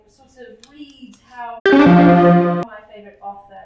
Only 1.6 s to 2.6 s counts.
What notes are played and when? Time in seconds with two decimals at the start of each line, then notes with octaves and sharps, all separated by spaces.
1.66 G4
1.72 C#4
1.79 D4
1.86 F3